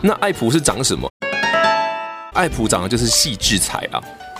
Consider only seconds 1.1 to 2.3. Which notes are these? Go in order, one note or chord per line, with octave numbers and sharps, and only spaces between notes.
C#5
G#5
A#5
E4
A5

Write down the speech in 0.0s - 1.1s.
那爱普是涨什么？